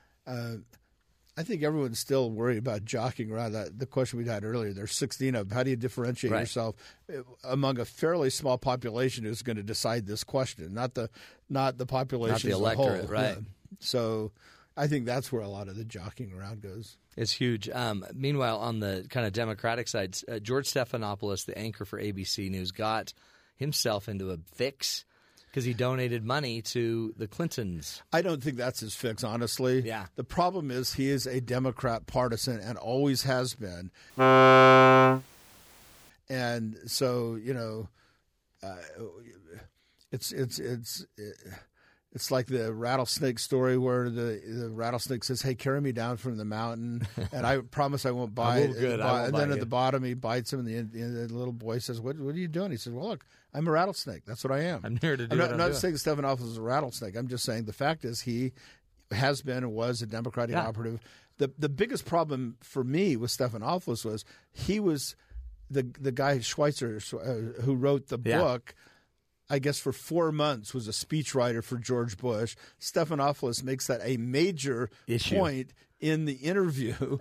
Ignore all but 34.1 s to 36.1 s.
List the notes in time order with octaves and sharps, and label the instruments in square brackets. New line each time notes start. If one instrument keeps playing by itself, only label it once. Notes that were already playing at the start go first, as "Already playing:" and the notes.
[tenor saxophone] C3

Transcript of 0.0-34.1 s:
uh, I think everyone's still worried about jockeying around that. The question we had earlier, there's 16 of them. How do you differentiate Right. yourself uh, among a fairly small population who's going to decide this question, not the not the population Not the as a whole. electorate, right. Yeah. So, I think that's where a lot of the jockeying around goes. It's huge. Um, meanwhile, on the kind of Democratic side, uh, George Stephanopoulos, the anchor for ABC News, got himself into a fix because he donated money to the Clintons. I don't think that's his fix, honestly. Yeah. The problem is he is a Democrat partisan and always has been,